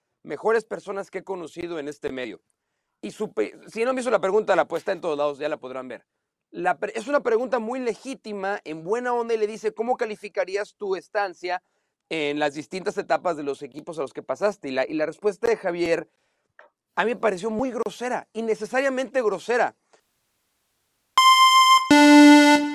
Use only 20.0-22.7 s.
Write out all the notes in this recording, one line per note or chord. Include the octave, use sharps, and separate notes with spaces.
C6
D4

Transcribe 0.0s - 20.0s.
mejores personas que he conocido en este medio. Y si no me hizo la pregunta, la puesta en todos lados, ya la podrán ver es una pregunta muy legítima, en buena onda, y le dice, ¿cómo calificarías tu estancia en las distintas etapas de los equipos a los que pasaste? Y la, y la respuesta de Javier a mí me pareció muy grosera, innecesariamente grosera.